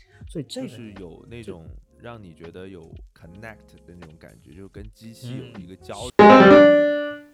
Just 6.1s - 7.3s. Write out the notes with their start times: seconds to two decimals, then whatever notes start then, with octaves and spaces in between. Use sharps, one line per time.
6.19 G#3
6.30 C4
6.40 G3
6.50 D4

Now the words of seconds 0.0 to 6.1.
所以这个是有那种让你觉得有 connect 的那种感觉，就跟机器有一个交